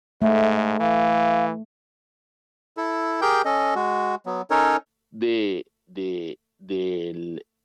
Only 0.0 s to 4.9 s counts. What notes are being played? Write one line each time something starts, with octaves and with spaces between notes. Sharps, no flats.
G#2 A3 E5
E3 F5
E4 A4
G4 G#4 A#4 G5 G6
C#4 A4 D#5
G#3 F#4
F#3 B3
C#4 D#4 A4 A#4 C#5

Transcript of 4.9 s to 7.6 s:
de, del